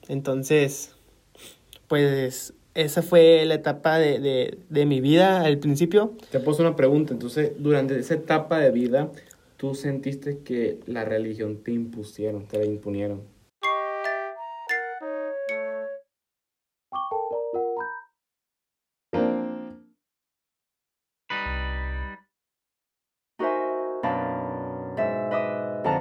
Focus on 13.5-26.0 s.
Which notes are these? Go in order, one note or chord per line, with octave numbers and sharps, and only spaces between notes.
G4 D#5 C#6 C7
E5 A6
A#5
A#4 F#5 A6 C7
D#4 C#5
A3 C#7
G5 C#6 D6 G7
A4 A#4 G5 A5
A#4 D5 A#5
F4 A#4 F#5
A#5 B5 G6
F3 A#3 C4 D4
G3 D#4 B4
C2
D#4 F#4 A#4 C5 E5 G#5
F#2 B2 D4 F5 A5 B5
G#2 E5
B4 D#5 E5 D6 D#6
F2 D3 F3 F#5 A5 A#5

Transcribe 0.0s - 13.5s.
Entonces, pues esa fue la etapa de, de, de mi vida al principio. Te puedo una pregunta. Entonces, durante esa etapa de vida, ¿tú sentiste que la religión te impusieron, te la imponieron?